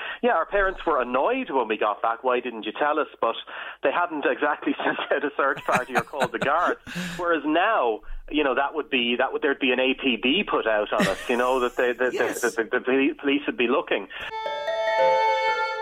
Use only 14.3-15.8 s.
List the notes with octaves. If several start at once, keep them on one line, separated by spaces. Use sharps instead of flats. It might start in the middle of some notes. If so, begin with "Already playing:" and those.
Already playing: A4
D5
E5
E5
C5
D5
C5
B4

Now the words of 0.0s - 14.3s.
yeah, our parents were annoyed when we got back. Why didn't you tell us? But they hadn't exactly sent out a search party or called the guards. Whereas now, you know that would be that would there'd be an APB put out on us. You know that they, the, yes. the, police would be looking.